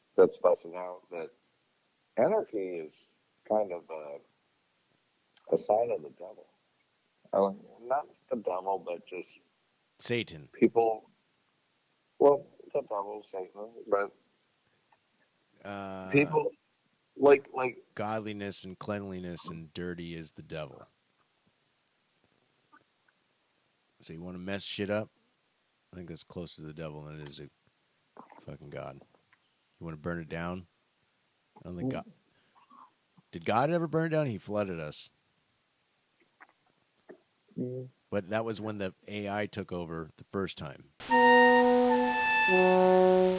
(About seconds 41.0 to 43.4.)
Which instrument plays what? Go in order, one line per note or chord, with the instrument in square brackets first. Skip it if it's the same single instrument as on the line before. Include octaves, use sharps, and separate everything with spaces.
[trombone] B3 [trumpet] A#5
[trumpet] A5
[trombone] F#3